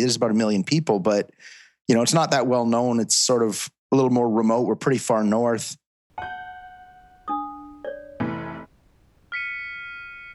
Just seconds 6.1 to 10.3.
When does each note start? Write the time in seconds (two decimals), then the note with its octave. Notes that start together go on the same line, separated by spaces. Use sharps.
6.18 F#5 A5 G6
7.28 D4 D#6
7.85 C#5 D5
8.20 F1 E3 A3
9.32 F6 B6 C#7 D#7